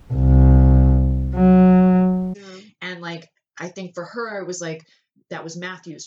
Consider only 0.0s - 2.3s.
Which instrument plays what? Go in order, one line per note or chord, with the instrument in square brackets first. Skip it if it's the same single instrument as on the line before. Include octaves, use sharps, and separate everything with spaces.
[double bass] C2
F#3